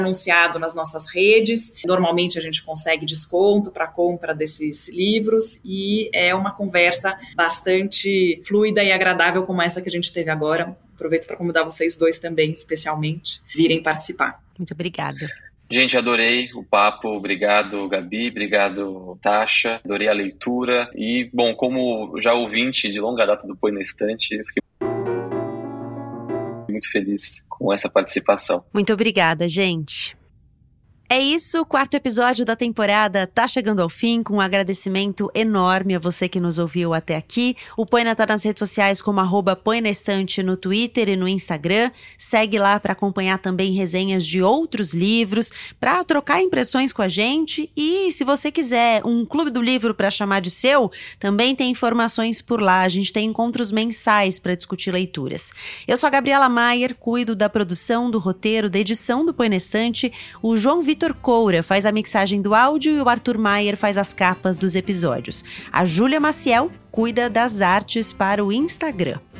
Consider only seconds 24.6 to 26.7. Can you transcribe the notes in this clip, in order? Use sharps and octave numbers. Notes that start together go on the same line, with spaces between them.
A#2 E4 G4
G3
F#4 A#4
C#4
A#2 E4 G4
A#2
C#4
A#2
C#4
A#2
A#2 E4 G4
A#2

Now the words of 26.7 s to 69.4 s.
muito feliz com essa participação. Muito obrigada, gente. É isso, o quarto episódio da temporada tá chegando ao fim, com um agradecimento enorme a você que nos ouviu até aqui. O Poina tá nas redes sociais como arroba Põe na Estante no Twitter e no Instagram. Segue lá para acompanhar também resenhas de outros livros, para trocar impressões com a gente. E se você quiser um clube do livro para chamar de seu, também tem informações por lá. A gente tem encontros mensais para discutir leituras. Eu sou a Gabriela Maier, cuido da produção, do roteiro, da edição do Põe na Estante. O João Vitor Vitor Coura faz a mixagem do áudio e o Arthur Maier faz as capas dos episódios. A Júlia Maciel cuida das artes para o Instagram.